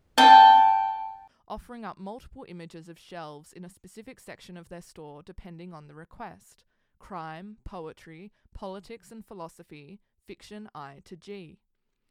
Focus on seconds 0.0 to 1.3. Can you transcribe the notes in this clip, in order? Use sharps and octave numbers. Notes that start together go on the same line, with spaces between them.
G5 A5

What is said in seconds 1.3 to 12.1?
offering up multiple images of shelves in a specific section of their store depending on the request crime, poetry, politics and philosophy, fiction I to G.